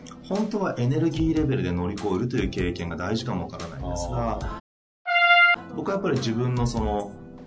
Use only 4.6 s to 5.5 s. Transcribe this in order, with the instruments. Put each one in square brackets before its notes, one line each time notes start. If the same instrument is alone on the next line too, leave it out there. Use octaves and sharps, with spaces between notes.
[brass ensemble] F5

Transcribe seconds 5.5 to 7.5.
僕はやっぱり自分のその、